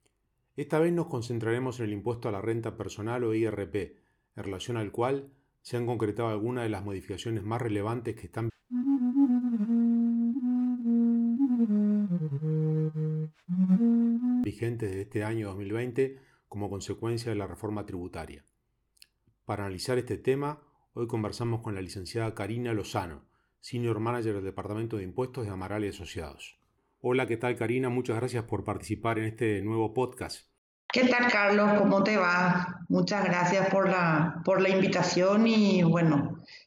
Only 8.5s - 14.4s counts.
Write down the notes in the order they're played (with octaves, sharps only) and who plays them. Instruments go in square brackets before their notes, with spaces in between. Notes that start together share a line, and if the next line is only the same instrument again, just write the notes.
[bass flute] B3
C#4
B3
C#4
B3
B3
A#3
G#3
A#3
C#4
B3
B3
A#3
C#4
B3
A#3
G#3
F3
D#3
C#3
D#3
D#3
F3
F#3
F#3
A#3
B3